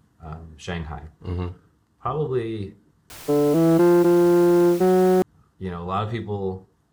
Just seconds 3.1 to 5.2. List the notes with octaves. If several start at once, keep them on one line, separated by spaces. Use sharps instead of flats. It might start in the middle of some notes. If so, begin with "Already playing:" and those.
D3
E3
F3
F3
F#3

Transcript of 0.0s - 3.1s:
um, Shanghai, mm-hmm. probably